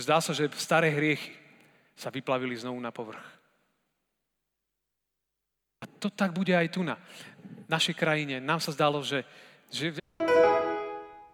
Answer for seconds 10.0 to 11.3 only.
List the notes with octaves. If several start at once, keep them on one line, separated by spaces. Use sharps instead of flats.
E4
B4
E4
G#4